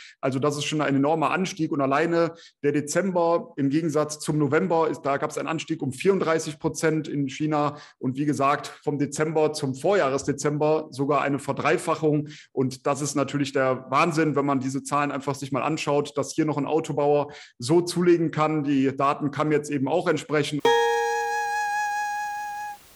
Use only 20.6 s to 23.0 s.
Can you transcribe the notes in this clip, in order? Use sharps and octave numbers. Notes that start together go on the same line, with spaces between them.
A#4 G#5